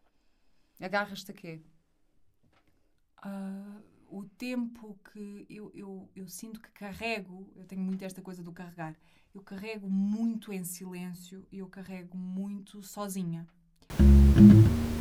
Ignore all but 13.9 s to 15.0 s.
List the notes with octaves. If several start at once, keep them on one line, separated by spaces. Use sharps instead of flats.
C#2
A2 G#3
A2 F4
D#2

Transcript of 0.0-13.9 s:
Agarras-te a quê? Ah, o tempo que eu, eu, eu sinto que carrego, eu tenho muito esta coisa do carregar, eu carrego muito em silêncio e eu carrego muito sozinha.